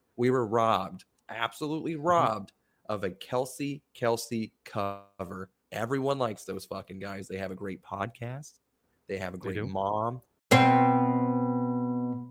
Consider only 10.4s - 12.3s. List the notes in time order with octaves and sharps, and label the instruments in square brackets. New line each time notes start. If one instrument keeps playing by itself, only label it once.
[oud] B2 C4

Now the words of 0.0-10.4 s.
We were robbed, absolutely Mm-hmm. robbed of a Kelce Kelce cover. Everyone likes those fucking guys. They have a great podcast. They have a great mom.